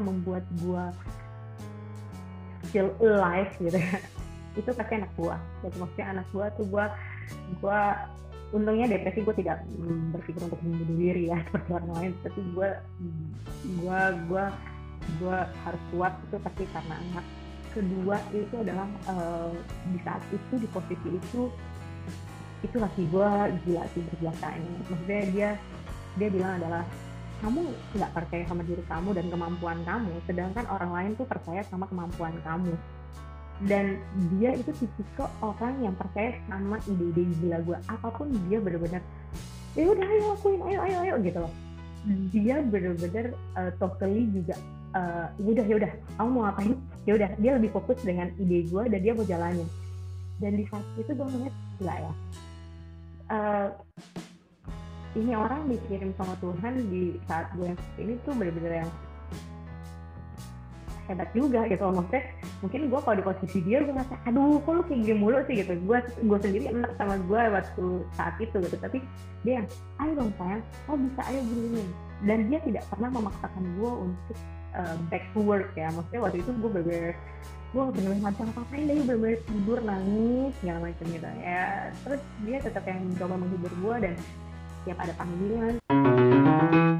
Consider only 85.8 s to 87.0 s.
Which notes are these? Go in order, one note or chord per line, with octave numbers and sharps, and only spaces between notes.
C#3
B2
B2
C#3
D#3
E3
E3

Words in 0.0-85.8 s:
membuat gue feel alive gitu. Ya itu pasti anak gue jadi maksudnya anak gue tuh gue gue untungnya depresi gue tidak berpikir untuk membunuh diri ya seperti orang lain. Tapi gue gue gue gue harus kuat itu pasti karena anak kedua itu adalah uh, di saat itu di posisi itu itu laki gue gila sih berjasanya maksudnya dia dia bilang adalah kamu nggak percaya sama diri kamu dan kemampuan kamu sedangkan orang lain tuh percaya sama kemampuan kamu. Dan dia itu tipikal orang yang percaya sama ide-ide gila gue apa pun dia bener-bener ya udah ayo lakuin ayo ayo ayo gitu loh. Dia bener-bener uh, totally juga uh, ya udah ya udah kamu mau ngapain? Ya udah dia lebih fokus dengan ide gue dan dia mau jalanin. Dan di saat itu gue ngeliat gila ya uh, ini orang dikirim sama Tuhan di saat gue yang seperti ini tuh bener-bener yang hebat juga gitu. Maksudnya mungkin gue kalau di posisi dia gue ngerasa aduh kok lu kayak gini mulu sih? Gitu. Gue gue sendiri enak sama gue waktu saat itu gitu. Tapi dia ayo dong sayang. Oh bisa. Ayo gini dan dia tidak pernah memaksakan gue untuk uh, back to work ya. Maksudnya waktu itu gue bener gue bener-bener nggak bisa ngapain deh bener-bener tidur nangis segala macam gitu ya. Terus dia tetap yang mencoba menghibur gue dan tiap ada panggilan